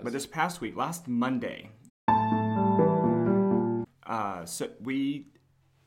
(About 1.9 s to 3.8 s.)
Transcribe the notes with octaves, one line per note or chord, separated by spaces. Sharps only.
A2 A5
A2
G3
E3
A#2
G3
A#2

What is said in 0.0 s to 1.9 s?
But this past week, last Monday,